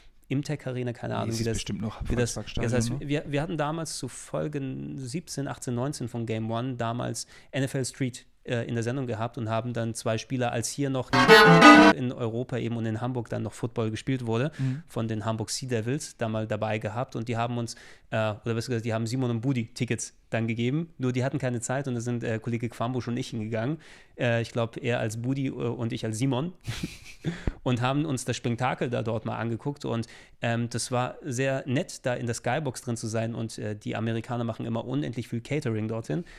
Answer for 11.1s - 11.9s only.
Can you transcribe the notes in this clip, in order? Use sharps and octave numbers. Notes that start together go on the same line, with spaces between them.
B2
G#3 A3 A4
E3 C4
A#3 D4 E5
G2 A#3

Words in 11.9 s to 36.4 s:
in Europa eben und in Hamburg dann noch Football gespielt wurde, Mhm. von den Hamburg Sea Devils da mal dabei gehabt und die haben uns, äh, oder besser gesagt, die haben Simon und Budi Tickets dann gegeben, nur die hatten keine Zeit und da sind äh, Kollege Quambusch und ich hingegangen. Äh, ich glaube, er als Budi äh, und ich als Simon und haben uns das Spektakel da dort mal angeguckt und ähm, das war sehr nett, da in der Skybox drin zu sein und äh, die Amerikaner machen immer unendlich viel Catering dorthin.